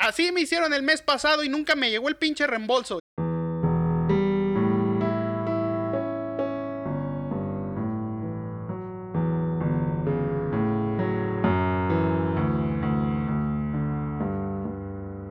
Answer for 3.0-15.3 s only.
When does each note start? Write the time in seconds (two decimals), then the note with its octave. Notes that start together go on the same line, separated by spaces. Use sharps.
3.18 E2
3.63 E1
4.09 G3
4.55 A2
5.01 E4
5.47 E4
5.93 C#4
6.39 C#4
6.86 G1
7.31 G2
7.76 A2
8.23 E3
8.69 F#3
9.14 E2
9.61 G1
10.07 C#3
10.53 A2
10.99 F#3
11.44 F#2
11.90 E3
12.36 D2
12.82 D2
13.28 D2
13.74 D3
14.20 G2
14.65 G2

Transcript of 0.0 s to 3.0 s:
Así me hicieron el mes pasado y nunca me llegó el pinche reembolso.